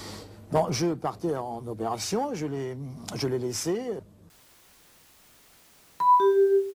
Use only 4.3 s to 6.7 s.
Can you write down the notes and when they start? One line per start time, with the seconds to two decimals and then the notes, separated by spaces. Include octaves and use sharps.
6.00 B5
6.20 G4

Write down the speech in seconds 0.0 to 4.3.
Bon, je partais en opération, je l'ai laissé.